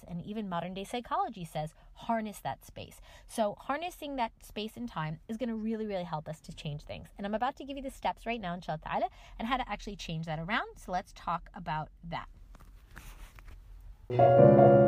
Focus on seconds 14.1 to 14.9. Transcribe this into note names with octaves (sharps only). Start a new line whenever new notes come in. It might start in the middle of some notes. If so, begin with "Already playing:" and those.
Already playing: B2
C#5 F5
C#2 B4 D5
C#5 F5